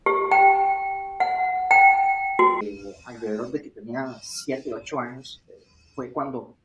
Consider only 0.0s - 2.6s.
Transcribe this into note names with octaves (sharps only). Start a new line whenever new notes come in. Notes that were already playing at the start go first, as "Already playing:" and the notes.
G4
G5
F#5
G5
F#4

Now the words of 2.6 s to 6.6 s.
alrededor de que tenía 7, 8 años, fue cuando,